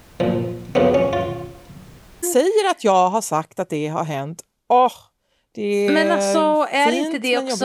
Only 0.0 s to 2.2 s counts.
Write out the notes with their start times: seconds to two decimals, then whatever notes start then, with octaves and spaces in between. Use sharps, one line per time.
0.20 A#2 F3
0.75 F#2 C#3 F3 B3
0.94 C#4
1.13 F4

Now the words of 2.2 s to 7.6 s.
säger att jag har sagt att det har hänt. Åh, oh, det är Men alltså är fint, inte det också...